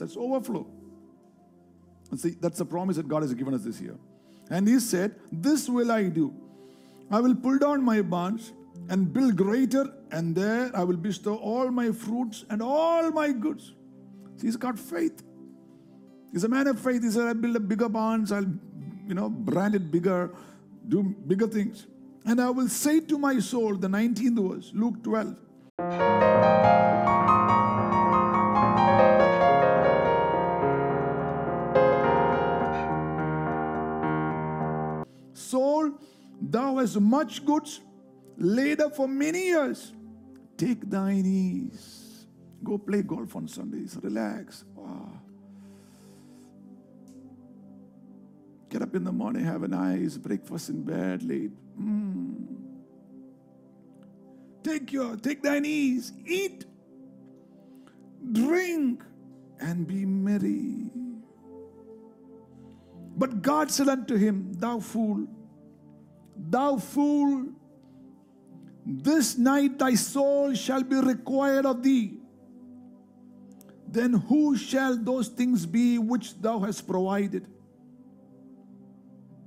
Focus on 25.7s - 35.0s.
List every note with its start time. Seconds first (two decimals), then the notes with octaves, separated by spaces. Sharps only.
25.79 F3
25.99 A#4 C#5
26.07 G#2
26.21 C5 D#5
26.35 A#1
26.42 D#5 G5
26.63 A#1 F5 G#5
26.93 F3
27.07 A#5 C#6
27.21 G#2
27.28 C6 D#6
27.48 A#1 A#5 C#6
27.78 A#1
27.92 A#5 C#6
28.06 F3
28.12 C6 D#6
28.34 G#2 A#5 C#6
28.55 G#5 C6
28.62 A#1
28.77 G5 A#5
28.87 A#1 C#5
28.99 C5 D#5
29.20 F3 A#4 C#5
29.41 C#5 F5
29.48 C#3
29.62 C5 D#5
29.76 D#2
29.83 A#4 C#5
30.04 D#2 A#4
30.33 F3
30.62 C#3
30.90 D#2
31.19 D#2
31.47 F3
31.75 C#3 G#4 C5
31.93 C5
32.04 D#2 A#4
32.32 D#2 A#4
32.61 D#2
32.89 D#3
33.18 D#3
33.46 D#2
33.75 D#2
34.03 D#3
34.31 D#3
34.60 D#2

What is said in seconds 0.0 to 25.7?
That's overflow. See, that's the promise that God has given us this year. And he said, This will I do. I will pull down my barns and build greater, and there I will bestow all my fruits and all my goods. See, he's got faith. He's a man of faith. He said, I'll build a bigger barns, I'll, you know, brand it bigger, do bigger things. And I will say to my soul, the 19th verse, Luke 12,